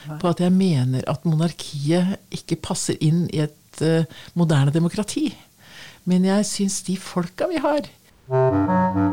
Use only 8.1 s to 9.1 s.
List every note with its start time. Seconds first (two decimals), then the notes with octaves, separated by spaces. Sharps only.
8.29 C3
8.51 G2
8.68 F#3
8.94 G2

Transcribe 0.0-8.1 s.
på at jeg mener at monarkiet ikke passer inn i et Eh, moderne demokrati. Men jeg syns de folka vi har